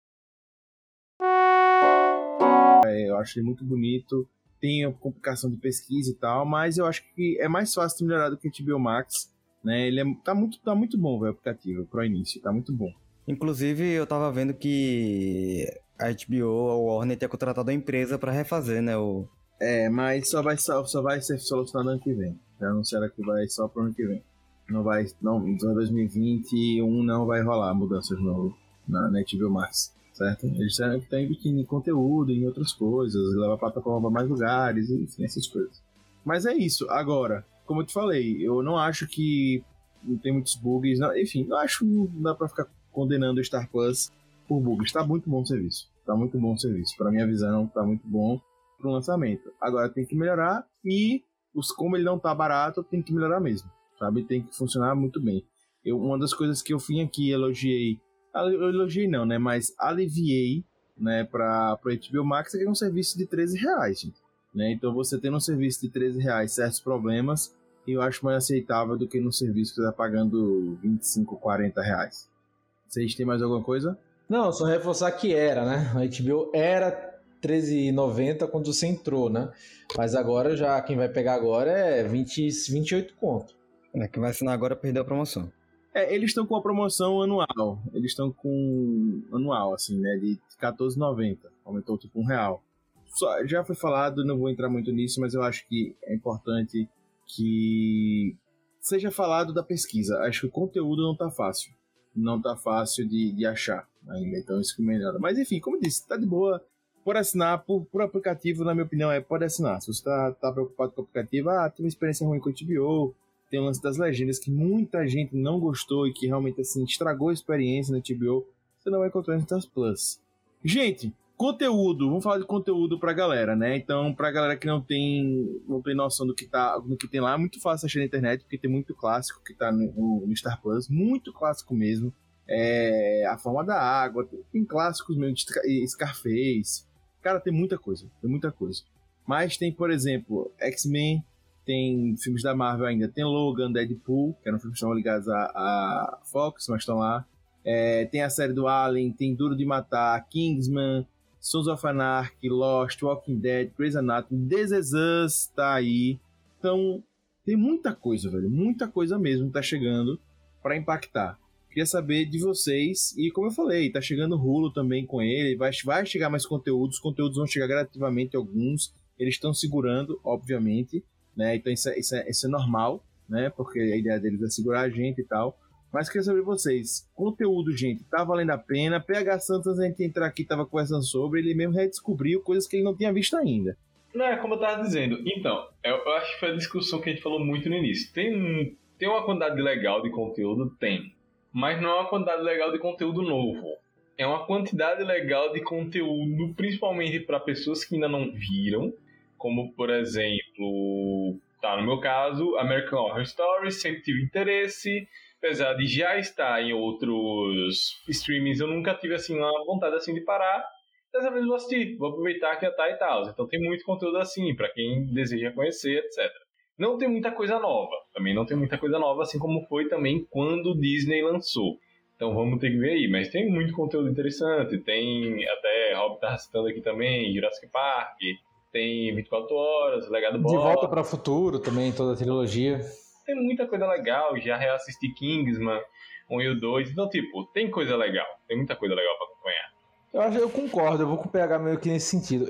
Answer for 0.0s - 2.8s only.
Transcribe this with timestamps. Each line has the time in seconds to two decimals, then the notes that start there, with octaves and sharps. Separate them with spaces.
1.23 F#4
1.82 D4 C5 E5
2.40 F#3 B3 C#4 F#5